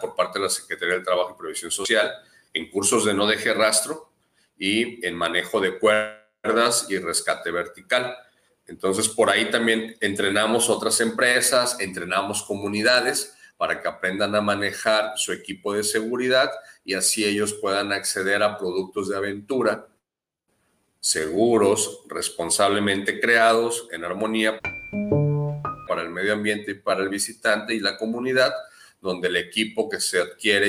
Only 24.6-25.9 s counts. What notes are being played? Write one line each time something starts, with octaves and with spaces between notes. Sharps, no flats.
D7
G#3
D3
D#6